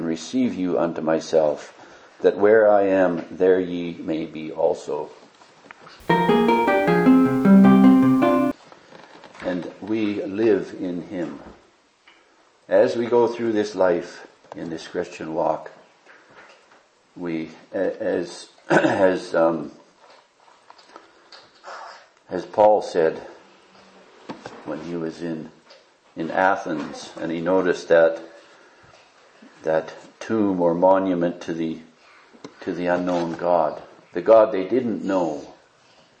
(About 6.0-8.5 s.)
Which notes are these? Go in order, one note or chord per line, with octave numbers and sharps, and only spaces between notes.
F3 A#4
A#3 G#4
F4 A#4
D4 G4
F3 G#4
C4
C3
G3
C3 G4
C4
C3
D4 F4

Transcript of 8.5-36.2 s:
And we live in him. As we go through this life in this Christian walk, we, as, as, um, as Paul said when he was in, in Athens and he noticed that, that tomb or monument to the, to the unknown God, the God they didn't know.